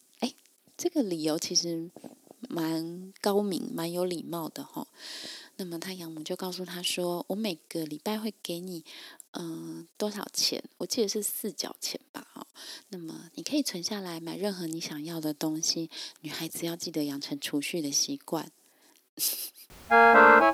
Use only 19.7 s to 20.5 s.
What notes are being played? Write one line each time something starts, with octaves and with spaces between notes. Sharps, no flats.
A#3 F5 G#5
A3 A#3 D4 C5 E5 F5
E4 C#5 G#5